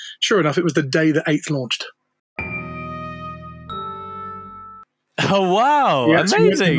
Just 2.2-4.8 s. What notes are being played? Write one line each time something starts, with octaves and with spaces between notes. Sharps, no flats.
E2 B2 F#3 D#5 D7
F#1 G3 A4 E6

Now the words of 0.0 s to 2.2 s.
sure enough, it was the day that Eighth launched.